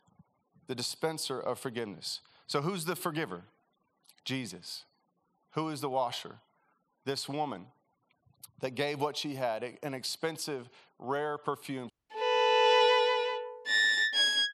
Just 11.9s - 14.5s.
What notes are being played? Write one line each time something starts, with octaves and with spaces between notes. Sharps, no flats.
A4 B4
A6 A#6
G#6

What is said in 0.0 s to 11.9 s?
The dispenser of forgiveness. So, who's the forgiver? Jesus. Who is the washer? this woman that gave what she had an expensive, rare perfume.